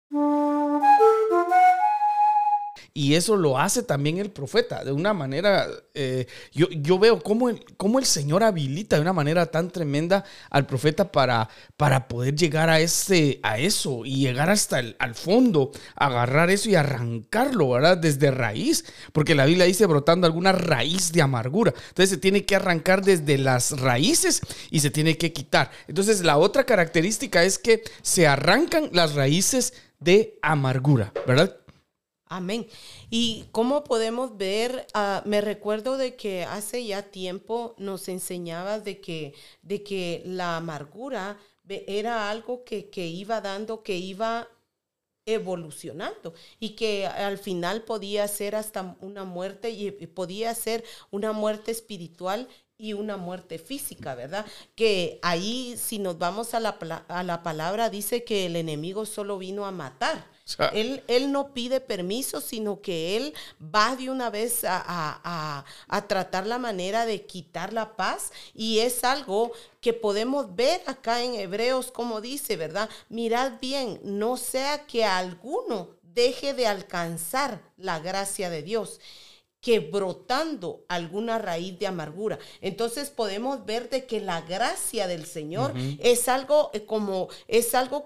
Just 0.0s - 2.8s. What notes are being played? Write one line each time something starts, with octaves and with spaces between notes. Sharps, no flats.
D4
G#5
A4
F4
F#5
G#5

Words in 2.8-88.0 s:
Y eso lo hace también el profeta. De una manera, eh, yo, yo, veo cómo el, cómo el Señor habilita de una manera tan tremenda al profeta para, para poder llegar a, ese, a eso y llegar hasta el al fondo, agarrar eso y arrancarlo, ¿verdad? Desde raíz. Porque la Biblia dice, alguna raíz de amargura. Entonces se tiene que arrancar desde las raíces y se tiene que quitar. Entonces la otra característica es que se arrancan las raíces de amargura, ¿verdad? Amén. Y cómo podemos ver, ah, me recuerdo de que hace ya tiempo nos enseñabas de que, de que la amargura era algo que, que iba dando, que iba evolucionando y que al final podía ser hasta una muerte y, podía ser una muerte espiritual y una muerte física, ¿verdad? Que ahí si nos vamos a la, a la palabra dice que el enemigo solo vino a matar él, él, no pide permiso, sino que él va de una vez a, tratar la manera de quitar la paz y es algo que podemos ver acá en Hebreos como dice, ¿verdad? Mirad bien, no sea que alguno deje de alcanzar la gracia de Dios que brotando alguna raíz de amargura. Entonces podemos ver de que la gracia del Señor es algo eh, como es algo